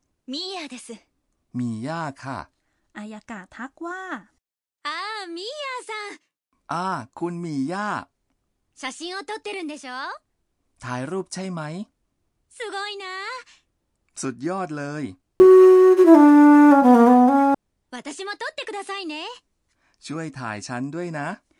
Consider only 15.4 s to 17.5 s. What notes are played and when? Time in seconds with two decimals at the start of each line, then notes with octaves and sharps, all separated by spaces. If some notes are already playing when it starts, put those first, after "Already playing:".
Already playing: F#4
15.97 F#4
16.06 E4
16.15 D4
16.72 C#4
16.83 B3
16.95 A#3
17.07 B3
17.28 C#4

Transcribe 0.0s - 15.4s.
ミーヤですมีย่าค่ะอายากะทักว่าああミーヤさんอ่าคุณมีย่า写真を撮ってるんでしょถ่ายรูปใช่ไหมすごいなสุดยอดเลย